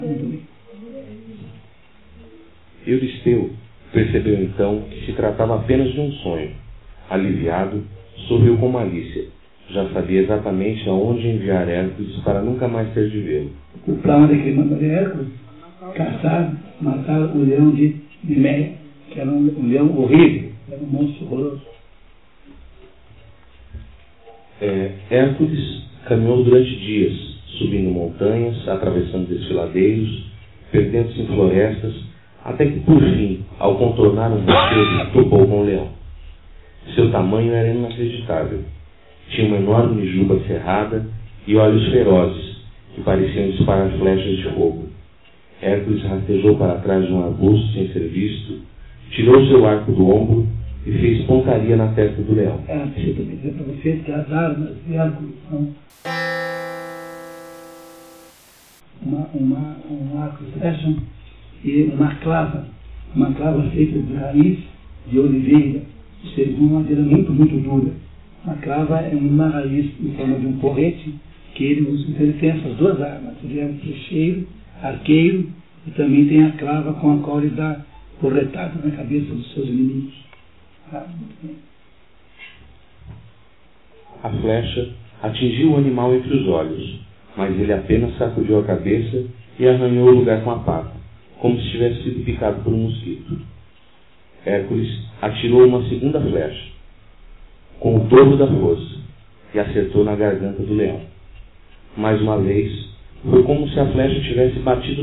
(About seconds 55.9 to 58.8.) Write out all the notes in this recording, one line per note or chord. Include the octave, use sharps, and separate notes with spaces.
E3 C4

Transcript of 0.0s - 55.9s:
muito bem. Euristeu percebeu então que se tratava apenas de um sonho. Aliviado, sorriu com malícia. Já sabia exatamente aonde enviar Hércules para nunca mais ter de vê-lo. O plano de que ele mandou de Hércules? Caçar, matar o leão de Nimeia, que era um leão horrível, um monstro horroroso. É, Hércules caminhou durante dias, subindo montanhas, atravessando desfiladeiros, perdendo-se em florestas, até que por fim, ao contornar um rochedo, topou com o leão. Seu tamanho era inacreditável. Tinha uma enorme juba cerrada e olhos ferozes, que pareciam disparar flechas de fogo. Hércules rastejou para trás de um arbusto sem ser visto, tirou seu arco do ombro e fez pontaria na testa do leão. É, deixa eu também dizer para vocês que as armas de Hércules são